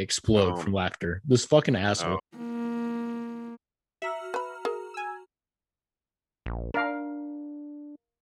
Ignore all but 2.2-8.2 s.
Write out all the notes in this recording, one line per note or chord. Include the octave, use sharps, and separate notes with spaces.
A#3
F#4 E5 A#5 F6
B4 B5
G#4 A#4
G#5 E6
A#1
D4 A#4 F5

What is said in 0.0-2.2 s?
explode Oh. from laughter. This fucking asshole.